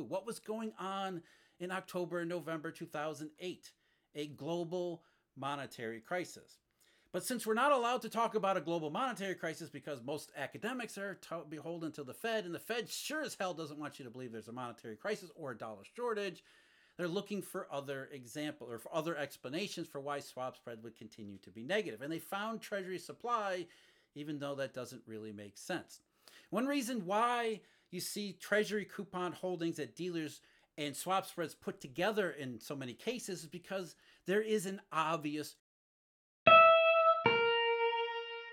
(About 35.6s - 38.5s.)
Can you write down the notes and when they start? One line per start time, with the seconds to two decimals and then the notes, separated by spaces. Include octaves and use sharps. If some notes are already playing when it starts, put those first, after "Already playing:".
36.47 E5
37.26 A#4